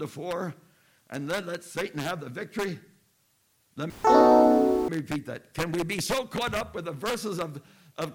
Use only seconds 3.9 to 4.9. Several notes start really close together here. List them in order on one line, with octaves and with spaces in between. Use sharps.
A4 F#4 B3 C#4 D#4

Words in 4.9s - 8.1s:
me repeat that. Can we be so caught up with the verses of, of